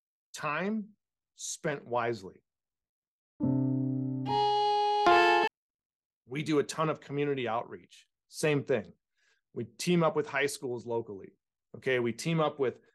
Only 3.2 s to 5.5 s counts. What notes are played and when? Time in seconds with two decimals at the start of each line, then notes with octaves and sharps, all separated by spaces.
3.40 C3 D4
4.28 G#4 A#5
5.06 F4 A4 G#5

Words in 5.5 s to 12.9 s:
We do a ton of community outreach. Same thing. We team up with high schools locally. Okay. We team up with